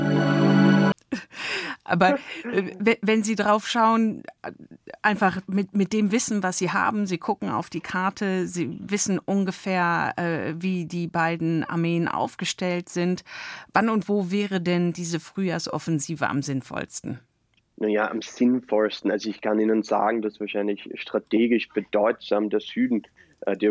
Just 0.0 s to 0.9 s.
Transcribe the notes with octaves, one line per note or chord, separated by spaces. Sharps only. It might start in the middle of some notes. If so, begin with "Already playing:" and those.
Already playing: D3 G3 C#4 E4 F#6
F#6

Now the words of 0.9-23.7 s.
Aber äh, wenn Sie drauf schauen, einfach mit, mit dem Wissen, was Sie haben, Sie gucken auf die Karte, Sie wissen ungefähr, äh, wie die beiden Armeen aufgestellt sind. Wann und wo wäre denn diese Frühjahrsoffensive am sinnvollsten? Naja, am sinnvollsten. Also ich kann Ihnen sagen, dass wahrscheinlich strategisch bedeutsam der Süden äh, der